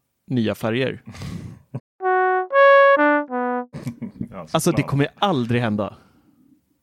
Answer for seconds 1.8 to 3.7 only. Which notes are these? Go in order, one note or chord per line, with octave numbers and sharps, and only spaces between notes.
F#4
C#5
D4
B3